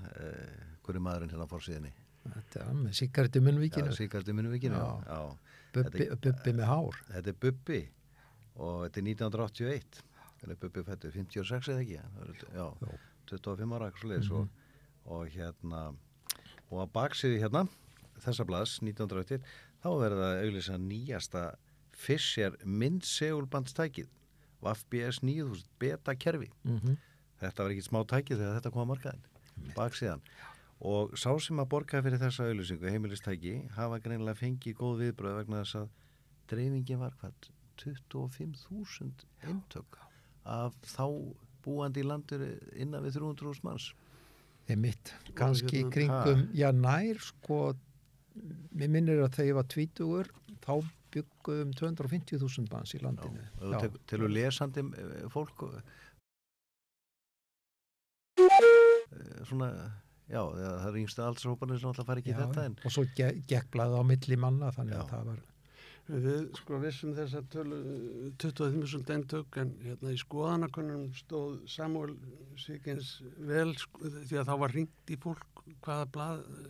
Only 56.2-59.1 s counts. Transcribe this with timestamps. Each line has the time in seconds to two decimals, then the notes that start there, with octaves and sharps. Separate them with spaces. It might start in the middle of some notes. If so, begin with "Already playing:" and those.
58.38 F#4
58.50 G5
58.61 A#4